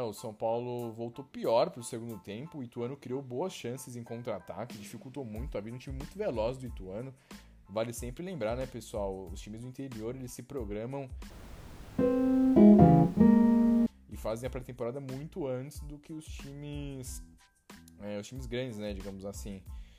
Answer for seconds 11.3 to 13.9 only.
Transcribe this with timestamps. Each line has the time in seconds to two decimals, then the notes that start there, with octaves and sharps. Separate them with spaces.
11.98 C4 B4
12.56 G#3 E4 F#4 G#4
12.79 D2 C#3 E3 G3 G4 F5
13.17 G#3 A#3